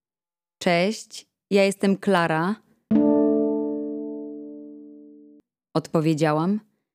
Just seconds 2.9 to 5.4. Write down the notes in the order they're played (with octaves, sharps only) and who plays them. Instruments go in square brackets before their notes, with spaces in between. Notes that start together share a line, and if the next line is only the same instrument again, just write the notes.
[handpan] A3 D4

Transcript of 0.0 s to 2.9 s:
Cześć, ja jestem Klara,